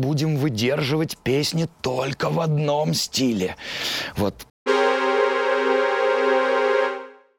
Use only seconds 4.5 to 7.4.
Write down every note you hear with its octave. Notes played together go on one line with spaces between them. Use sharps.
C4 G4 G#4 A#4 C5 C#5